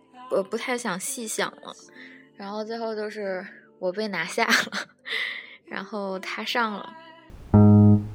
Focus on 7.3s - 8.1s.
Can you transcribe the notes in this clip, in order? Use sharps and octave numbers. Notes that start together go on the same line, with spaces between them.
G#2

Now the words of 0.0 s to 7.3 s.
我不太想细想了。然后最后就是我被拿下了，然后他上了。